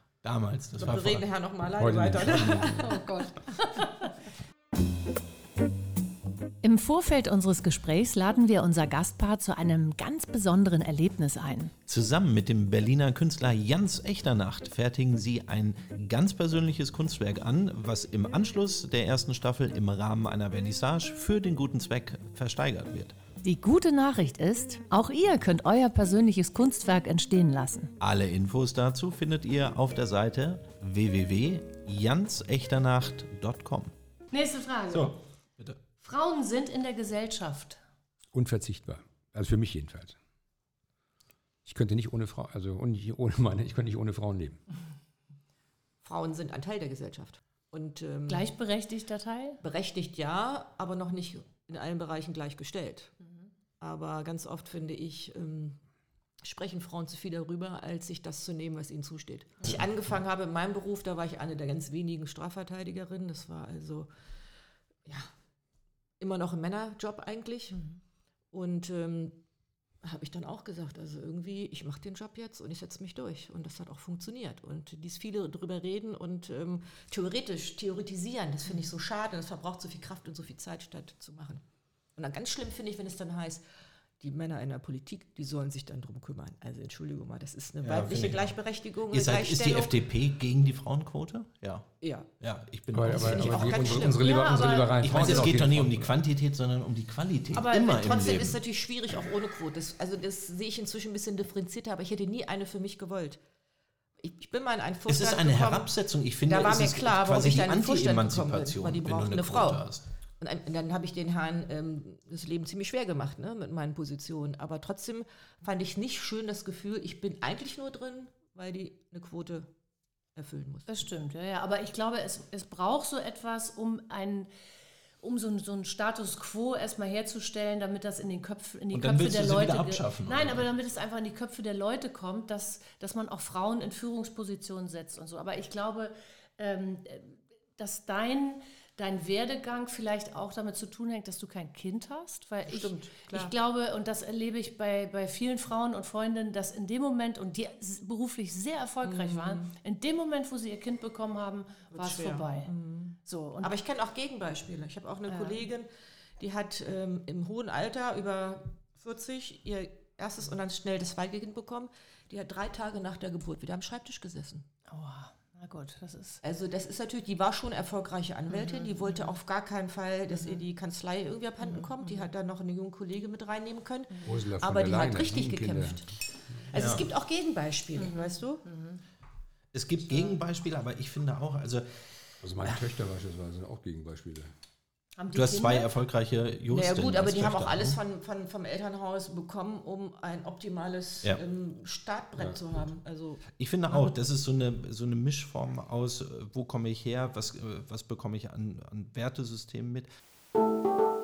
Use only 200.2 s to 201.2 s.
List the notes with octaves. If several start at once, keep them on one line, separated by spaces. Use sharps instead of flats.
A3 E4 G4 A4
G4
A4